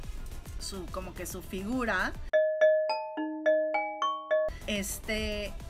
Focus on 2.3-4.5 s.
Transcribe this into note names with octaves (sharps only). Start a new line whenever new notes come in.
D#5
D#5
A5
D#4
D#5
G#5
C#6
D#5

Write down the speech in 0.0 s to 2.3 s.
su como que su figura